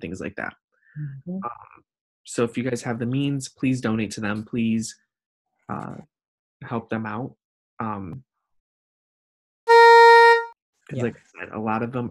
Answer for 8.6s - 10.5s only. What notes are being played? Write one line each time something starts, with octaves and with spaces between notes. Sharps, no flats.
A#4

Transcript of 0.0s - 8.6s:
things like that. Mhm. So if you guys have the means, please donate to them. Please uh, help them out. Um,